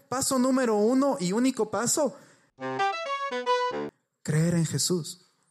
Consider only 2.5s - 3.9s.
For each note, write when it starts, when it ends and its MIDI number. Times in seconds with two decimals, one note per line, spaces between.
2.61 2.75 48
2.79 2.89 67
2.93 3.04 76
3.05 3.28 73
3.32 3.41 59
3.47 3.68 71
3.71 3.86 38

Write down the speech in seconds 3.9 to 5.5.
creer en Jesús.